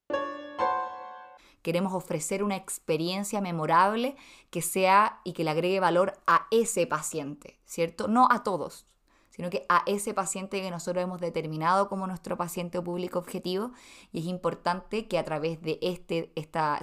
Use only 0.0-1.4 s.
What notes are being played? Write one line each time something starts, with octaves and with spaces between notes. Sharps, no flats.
D4 C#5
C5 C#5 F#5 A5 B5 C6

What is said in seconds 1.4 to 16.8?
Queremos ofrecer una experiencia memorable que sea y que le agregue valor a ese paciente, ¿cierto? No a todos, sino que a ese paciente que nosotros hemos determinado como nuestro paciente o público objetivo. Y es importante que a través de este, esta